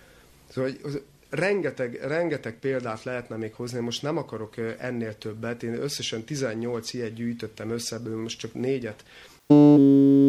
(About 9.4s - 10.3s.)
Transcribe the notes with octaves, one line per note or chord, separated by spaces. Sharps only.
D3
C#3